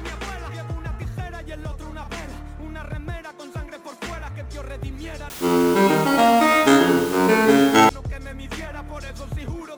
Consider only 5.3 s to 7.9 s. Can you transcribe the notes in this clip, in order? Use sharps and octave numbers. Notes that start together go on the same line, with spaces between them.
F2
G3
D#3
C#4
A#3
D#4
C#3
F2
F#2
A3
C#3
A2